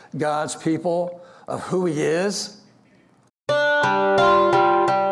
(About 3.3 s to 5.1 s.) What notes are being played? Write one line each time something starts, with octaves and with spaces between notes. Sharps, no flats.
D4
G3
F4
G3
G3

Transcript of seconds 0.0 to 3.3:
God's people of who he is.